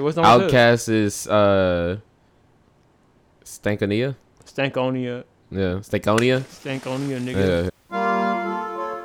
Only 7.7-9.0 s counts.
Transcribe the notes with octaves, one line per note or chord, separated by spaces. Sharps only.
G3 A#3 F4 F5
F4 A4
F4 A4 C#5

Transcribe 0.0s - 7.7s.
What's number two? OutKast is uh, Stankonia. Stankonia. Yeah, Stankonia. Stankonia, nigga. Yeah, yeah.